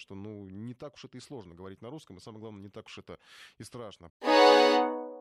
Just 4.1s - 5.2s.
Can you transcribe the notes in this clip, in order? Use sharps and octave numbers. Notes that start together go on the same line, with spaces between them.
B3 D#4 G#4 C#5 F#5